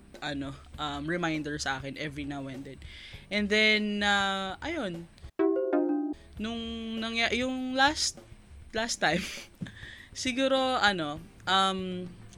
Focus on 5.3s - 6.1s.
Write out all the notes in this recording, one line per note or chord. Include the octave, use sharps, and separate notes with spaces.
E4 F#4 G4
C5
D4 D#4 F4
D4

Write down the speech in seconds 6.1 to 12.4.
nung nangya yung last last time siguro ano um